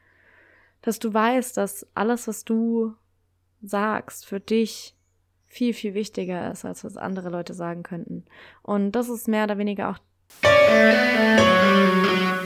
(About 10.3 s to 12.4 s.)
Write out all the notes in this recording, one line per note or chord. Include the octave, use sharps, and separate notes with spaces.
C#4 D5
A3
B3
A3
F#3 C#5
G3
F#3
G3
F#3